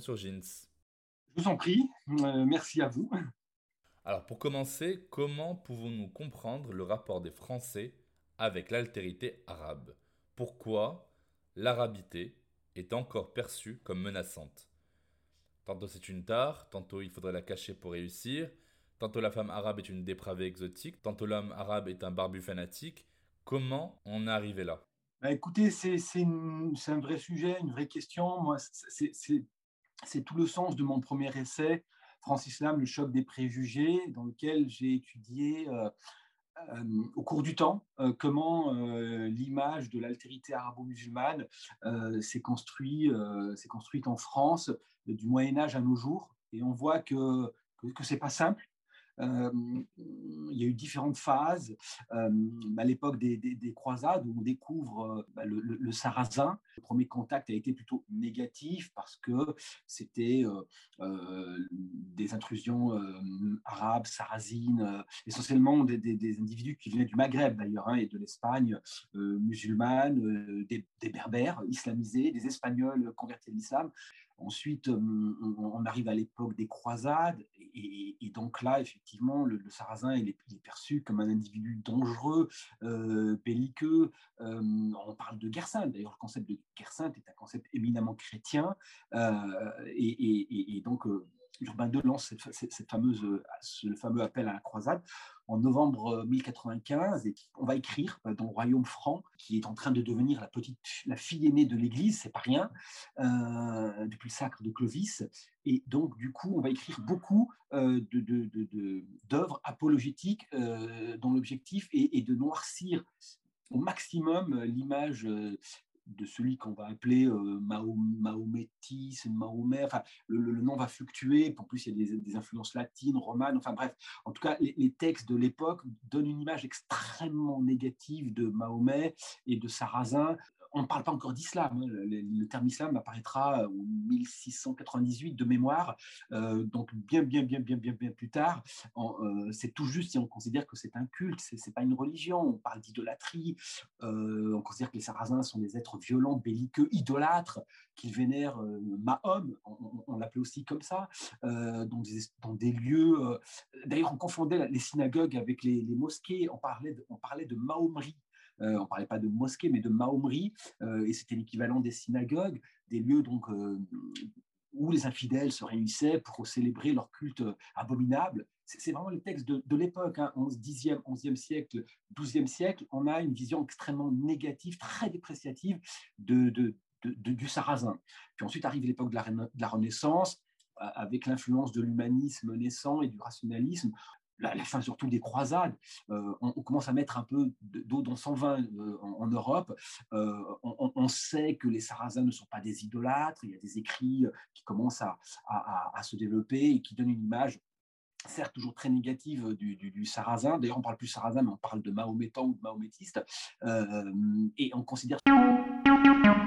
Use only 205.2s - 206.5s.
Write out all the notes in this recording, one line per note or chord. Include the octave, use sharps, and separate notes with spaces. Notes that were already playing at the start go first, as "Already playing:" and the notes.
C#4
B3
C#4
C#4
G#3